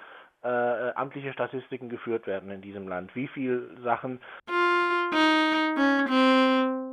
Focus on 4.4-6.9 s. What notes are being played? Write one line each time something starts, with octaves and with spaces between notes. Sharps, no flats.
F4
D#4
C#4
C4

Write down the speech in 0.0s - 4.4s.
äh, amtliche Statistiken geführt werden in diesem Land, wie viele Sachen